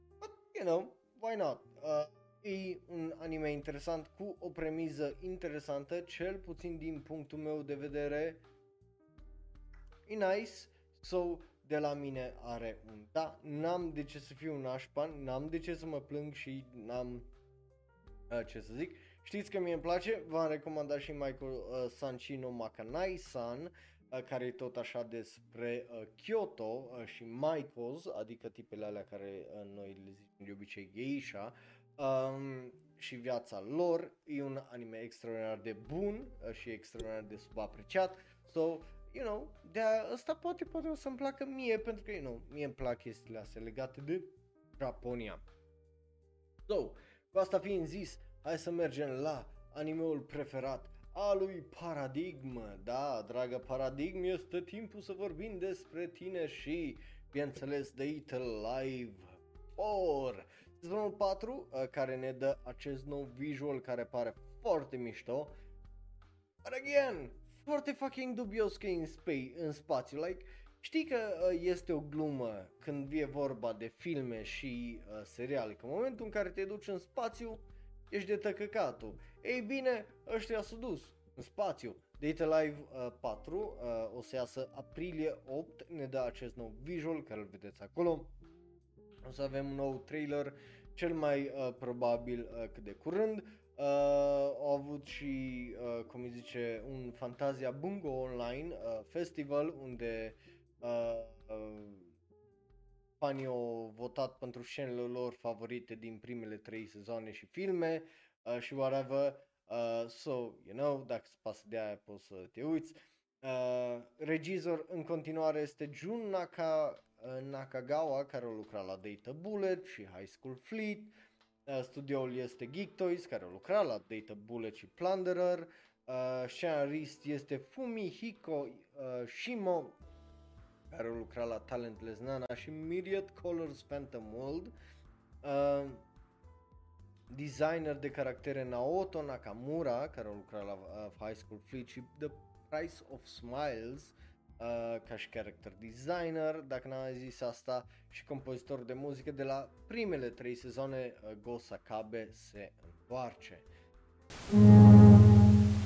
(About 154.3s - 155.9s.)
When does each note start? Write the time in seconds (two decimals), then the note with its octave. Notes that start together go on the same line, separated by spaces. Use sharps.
154.51 F#2 A2 G#3